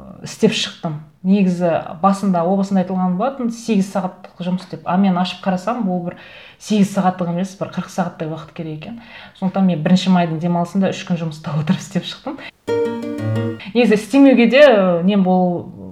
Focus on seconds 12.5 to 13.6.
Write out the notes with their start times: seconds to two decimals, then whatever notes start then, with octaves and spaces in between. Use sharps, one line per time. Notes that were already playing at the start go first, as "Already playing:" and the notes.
12.68 D4 A#4
12.85 A#3
13.02 D4
13.18 A2
13.35 A#3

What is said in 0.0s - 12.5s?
істеп шықтым. Негізі басында о басында айтылған болатын сегіз сағаттық жұмыс деп. А мен ашып қарасам ол бір сегіз сағаттық емес бір қырық сағаттай уақыт керек екен. Сондықтан мен бірінші майдың демалысында үш күн жұмыста отырып істеп шықтым.